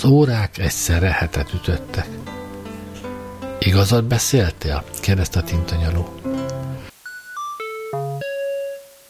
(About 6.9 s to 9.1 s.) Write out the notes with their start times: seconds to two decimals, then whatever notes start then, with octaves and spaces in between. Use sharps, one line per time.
7.06 F#6
7.37 D6
7.60 A4
7.93 C#3
8.21 C#5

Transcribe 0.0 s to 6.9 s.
órák egyszerre hetet ütöttek. Igazat beszéltél? kérdezte a tintanyaló.